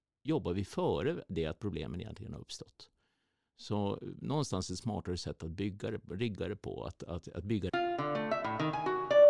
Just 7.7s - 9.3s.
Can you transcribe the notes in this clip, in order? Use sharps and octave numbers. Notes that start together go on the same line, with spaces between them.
F4
D3
A3
E5
A2
D#3
G#5
F#4
D5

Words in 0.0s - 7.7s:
jobbar vi före det att problemen egentligen har uppstått. Så någonstans ett smartare sätt att bygga det, rigga det på, att, att, att bygga